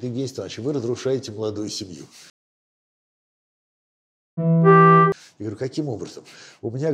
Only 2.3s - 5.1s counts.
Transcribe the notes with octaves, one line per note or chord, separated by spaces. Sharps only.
E3
G4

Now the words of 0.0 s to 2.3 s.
Евгений Иванович, вы разрушаете молодую семью.